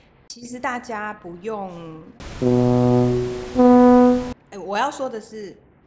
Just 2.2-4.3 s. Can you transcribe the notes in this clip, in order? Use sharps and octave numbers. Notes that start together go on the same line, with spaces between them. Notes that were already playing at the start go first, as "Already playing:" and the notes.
B2
B3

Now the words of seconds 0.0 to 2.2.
其实大家不用，